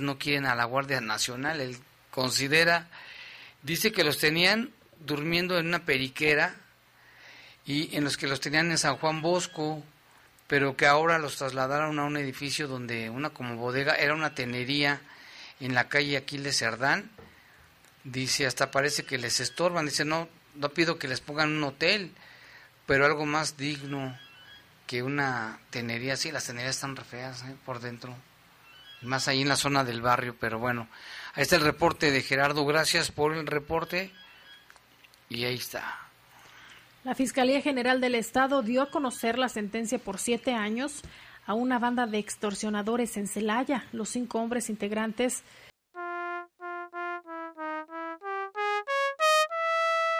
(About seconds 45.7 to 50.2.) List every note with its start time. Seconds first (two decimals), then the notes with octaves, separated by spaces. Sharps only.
45.97 F4
46.61 F4
46.94 F4
47.26 E4
47.58 D#4
47.91 E4
48.23 G4
48.56 G#4
48.88 C#5
49.20 D#5
49.52 E5